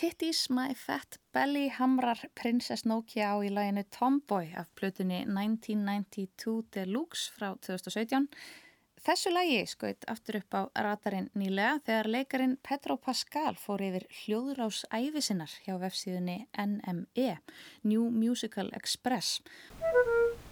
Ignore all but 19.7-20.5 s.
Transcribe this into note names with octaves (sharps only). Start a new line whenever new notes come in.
E5
B4
A#4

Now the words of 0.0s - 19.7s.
Titties, My Fat Belly hamrar Princess Nokia á í læginu Tomboy af plötunni 1992 Deluxe frá 2017. Þessu lægi skoit aftur upp á ratarinn nýlega þegar leikarin Petro Pascal fór yfir hljóðrás æfisinnar hjá vefsíðunni NME, New Musical Express